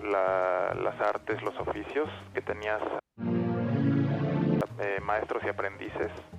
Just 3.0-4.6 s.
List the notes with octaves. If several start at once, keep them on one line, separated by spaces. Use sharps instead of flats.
G2 A#2 F3 A#3
A2 C#3 E3 C#4
E2 D3 F3 A3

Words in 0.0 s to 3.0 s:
la- las artes, los oficios, que tenías